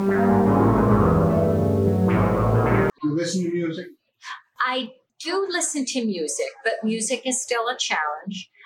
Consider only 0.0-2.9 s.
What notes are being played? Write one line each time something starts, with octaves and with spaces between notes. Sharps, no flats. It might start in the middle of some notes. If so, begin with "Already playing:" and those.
Already playing: G3
G2
A#3
G#1 G#2
G#1 G#2 C#3
A#2
A1 A2
A#1 A#2 G#3
G#1 G#2
F#2
E2 G2
A3
C#3
F#3
A2
G#1 G#2 B2
A1 A2
B2
A#1 A#2
D3
D#3 G3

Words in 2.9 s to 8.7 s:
Do you listen to music? I do listen to music, but music is still a challenge.